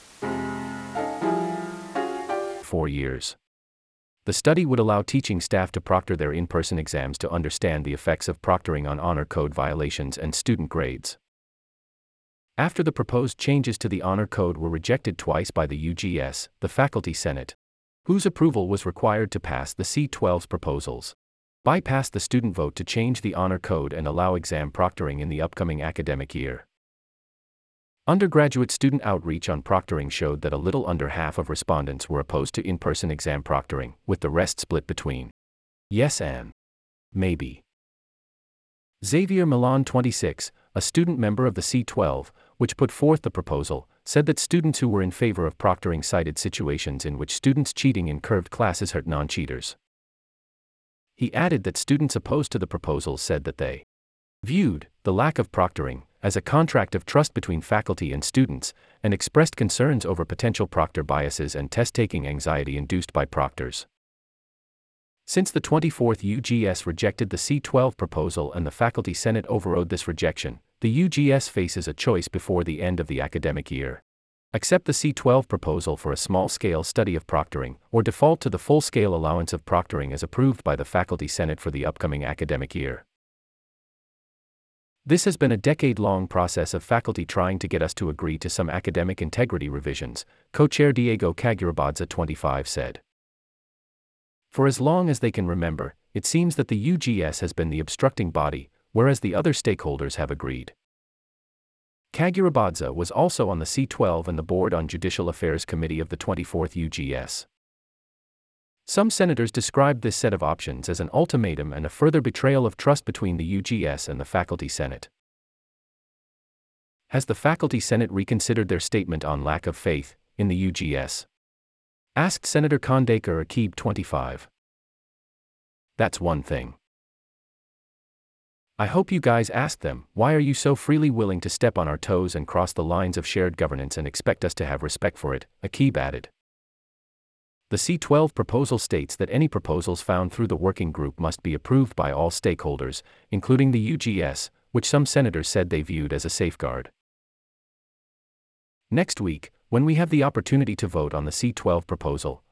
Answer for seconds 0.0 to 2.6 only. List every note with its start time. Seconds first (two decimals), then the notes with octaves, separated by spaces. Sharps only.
0.22 F2 C3 G#3
0.95 C#4 D#4 A4 F5
1.21 E3 F3 G3 E4 G#4
1.95 C#4 F4 F#4 G#4
2.29 F4 G4 D5 G5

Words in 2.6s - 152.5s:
four years. The study would allow teaching staff to proctor their in person exams to understand the effects of proctoring on honor code violations and student grades. After the proposed changes to the Honor Code were rejected twice by the UGS, the Faculty Senate, whose approval was required to pass the C12's proposals, bypassed the student vote to change the Honor Code and allow exam proctoring in the upcoming academic year. Undergraduate student outreach on proctoring showed that a little under half of respondents were opposed to in person exam proctoring, with the rest split between yes and maybe. Xavier Milan 26, a student member of the C12, which put forth the proposal, said that students who were in favor of proctoring cited situations in which students cheating in curved classes hurt non cheaters. He added that students opposed to the proposal said that they viewed the lack of proctoring as a contract of trust between faculty and students, and expressed concerns over potential proctor biases and test taking anxiety induced by proctors. Since the 24th UGS rejected the C12 proposal and the Faculty Senate overrode this rejection, the UGS faces a choice before the end of the academic year. Accept the C12 proposal for a small scale study of proctoring, or default to the full scale allowance of proctoring as approved by the Faculty Senate for the upcoming academic year. This has been a decade long process of faculty trying to get us to agree to some academic integrity revisions, co chair Diego Kagurabadze 25 said. For as long as they can remember, it seems that the UGS has been the obstructing body, whereas the other stakeholders have agreed. Kagurabadze was also on the C12 and the Board on Judicial Affairs Committee of the 24th UGS. Some senators described this set of options as an ultimatum and a further betrayal of trust between the UGS and the Faculty Senate. Has the Faculty Senate reconsidered their statement on lack of faith in the UGS? Asked Senator Khandekar Akib 25. That's one thing. I hope you guys ask them, why are you so freely willing to step on our toes and cross the lines of shared governance and expect us to have respect for it? Akib added. The C12 proposal states that any proposals found through the working group must be approved by all stakeholders, including the UGS, which some senators said they viewed as a safeguard. Next week, when we have the opportunity to vote on the C12 proposal,